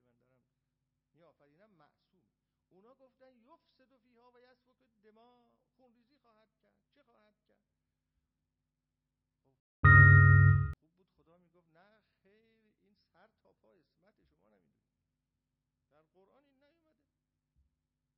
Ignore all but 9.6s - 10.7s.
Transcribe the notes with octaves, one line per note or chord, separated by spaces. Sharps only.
D2 G2 C#3 D#6 F6 A#6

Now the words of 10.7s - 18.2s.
خوب بود. خدا می‌گفت نه خیر این سر تا پا اسمت شما نمی‌دونید در قرآن این نیومده.